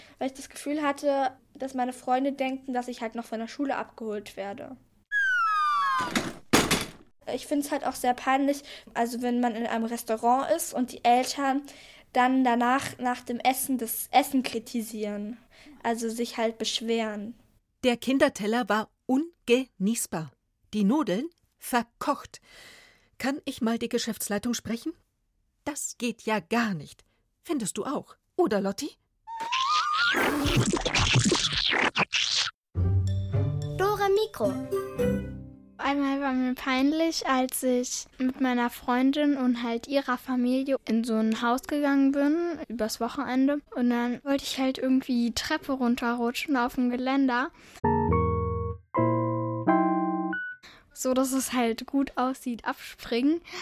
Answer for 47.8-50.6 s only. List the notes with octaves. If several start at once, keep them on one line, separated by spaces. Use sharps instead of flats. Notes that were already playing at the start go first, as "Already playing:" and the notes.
F2 D3 A#3 G#4 A5 A#5
E2 G#2 A#4 C#6
A#2 E4 C5 B5 C6
F#3 D#4 E4 G5 C6
F#6